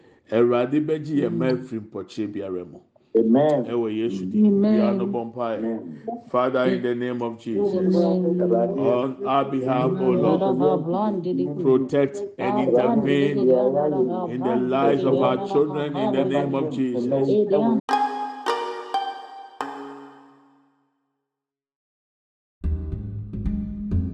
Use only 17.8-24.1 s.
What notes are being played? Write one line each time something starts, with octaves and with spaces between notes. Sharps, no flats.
C4 G#4 G#5
F#4 A#4 D5
G5
C#3
D#2
G#2
G#1
G#3
F2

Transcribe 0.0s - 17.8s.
awurade bɛgye yɛn mma efiri mpɔkyerɛ biara mu Amen. ɛwɔ yesu di. Bia no bɔ mpae father in the name of jesus. On our behalf o lord protect and intervene in the lives of our children in the name of jesus.